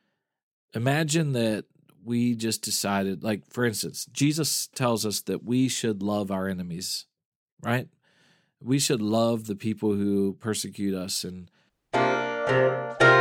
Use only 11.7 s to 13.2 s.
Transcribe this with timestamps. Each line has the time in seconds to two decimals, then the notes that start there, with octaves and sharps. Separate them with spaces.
11.94 C3 F3 A#3 D4
12.47 C3 F3
13.00 C3 G3 F4 A#4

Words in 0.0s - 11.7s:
Imagine that we just decided, like, for instance, Jesus tells us that we should love our enemies, right? We should love the people who persecute us and